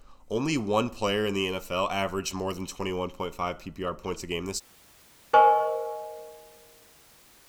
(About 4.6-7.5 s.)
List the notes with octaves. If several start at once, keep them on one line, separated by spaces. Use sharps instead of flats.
A#4 C5 D#5 G#5 C#6